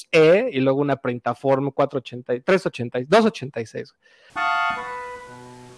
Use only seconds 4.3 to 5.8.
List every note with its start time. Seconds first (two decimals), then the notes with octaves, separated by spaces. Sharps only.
4.36 F5 F#5 A5 C#6 D#6 F#6
4.76 B4
5.28 B2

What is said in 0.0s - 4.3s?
IIe y luego una Printaform 480, 380, 286, güey